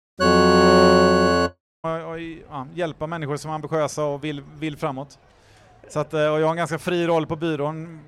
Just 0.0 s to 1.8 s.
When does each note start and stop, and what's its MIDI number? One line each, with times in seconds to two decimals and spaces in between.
0.20 1.45 41
0.20 1.29 54
0.20 1.45 73
0.20 1.45 90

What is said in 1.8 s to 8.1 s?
att, att hjälpa människor som är ambitiösa och vill, vill framåt. Så att, och jag har en ganska fri roll på byrån.